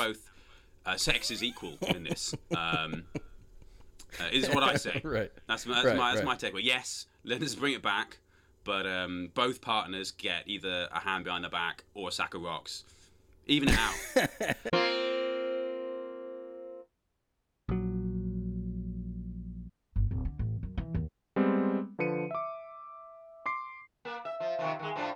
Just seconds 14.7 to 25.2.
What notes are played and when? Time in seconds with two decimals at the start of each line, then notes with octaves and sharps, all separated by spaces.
14.73 A#3 C4 F4
17.69 A#1 F#3
19.96 G1
20.11 D1
20.25 D3
20.39 A1
20.63 F#2
20.78 E3
20.95 D#2
21.36 G3 G#3 B3 C4
21.99 D3 F3 B4 C#7 D#7
22.31 E5 D6
23.46 C6 D6 C7
24.05 A#3
24.25 E5
24.40 F3
24.59 C3 D#3 F3
24.79 D#3 G#3
24.96 A2 F3 D4